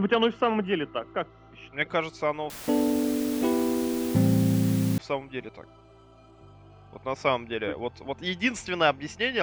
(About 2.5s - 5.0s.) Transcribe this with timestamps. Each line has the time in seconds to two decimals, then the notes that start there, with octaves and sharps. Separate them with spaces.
2.68 B3 D4 A4
3.41 B3 E4 G4 B4
4.15 A2 E3 G3 C4